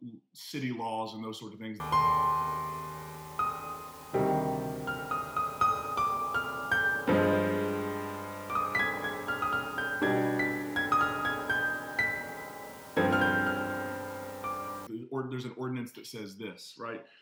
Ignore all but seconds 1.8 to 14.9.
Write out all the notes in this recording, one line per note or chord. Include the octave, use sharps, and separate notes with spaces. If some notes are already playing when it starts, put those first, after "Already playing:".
Already playing: D#2 B3 D6
C6
D#6
D2 C3 D#3 G3
F6
D#6
D#6
D#6
D6
F6
G6
G2 F3 G#3
D6
D#6
B6
G#6
G#6
F6
D#6
F6
G6
B2 G3 D4 G#6
B6
G#6
D#6
F6
G#6
G6
B6
G2 F3 C4 G#6
F6
G6
F6
D6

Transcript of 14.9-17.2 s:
There's an ordinance that says this, right?